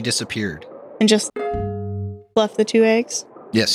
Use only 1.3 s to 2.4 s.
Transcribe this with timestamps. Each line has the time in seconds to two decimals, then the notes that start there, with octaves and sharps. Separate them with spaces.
1.36 G#4 F5
1.54 G2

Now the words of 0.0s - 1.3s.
disappeared. And just